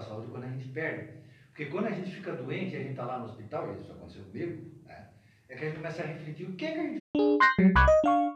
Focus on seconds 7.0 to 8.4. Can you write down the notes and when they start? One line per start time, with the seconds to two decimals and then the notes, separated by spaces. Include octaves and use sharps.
7.15 D4 G#4
7.40 C6 F#6 G6 A#6 C7
7.59 F#3 G3
7.75 C2 B5 C#6 D6 F#6 G#6
7.88 D#5
8.04 D4 F5 C#6